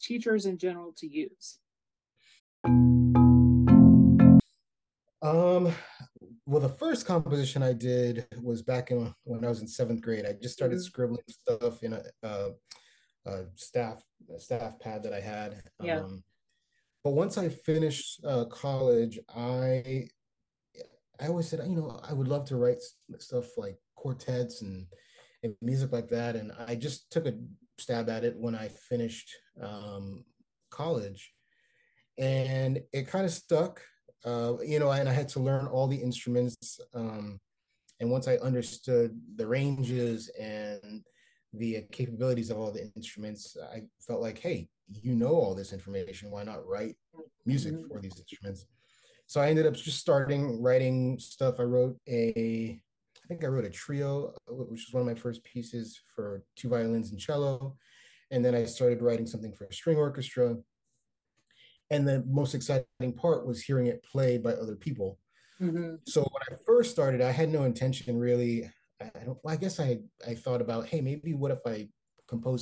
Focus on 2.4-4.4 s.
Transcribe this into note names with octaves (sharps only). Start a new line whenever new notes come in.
E2 B2 B3
E2 B2 B3
F2 C3 F3 A3 C4
C3 F3 A3 C4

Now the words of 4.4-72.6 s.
Um, well, the first composition I did was back in when I was in seventh grade. I just started Mhm. scribbling stuff in a, a, a staff staff pad that I had. Yeah. Um, but once I finished uh, college, I I always said, you know, I would love to write stuff like quartets and and music like that. And I just took a stab at it when I finished um, college, and it kind of stuck. Uh, you know, and I had to learn all the instruments. Um, and once I understood the ranges and the capabilities of all the instruments, I felt like, hey, you know all this information. Why not write music Mhm. for these instruments? So I ended up just starting writing stuff. I wrote a, I think I wrote a trio, which was one of my first pieces for two violins and cello. And then I started writing something for a string orchestra. And the most exciting part was hearing it played by other people. Mhm. So when I first started, I had no intention really. I don't, well, I guess I I thought about, hey, maybe what if I compose